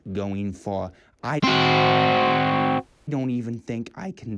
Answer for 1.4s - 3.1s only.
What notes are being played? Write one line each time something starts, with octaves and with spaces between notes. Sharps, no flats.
C4 F#4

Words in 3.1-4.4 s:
don't even think I can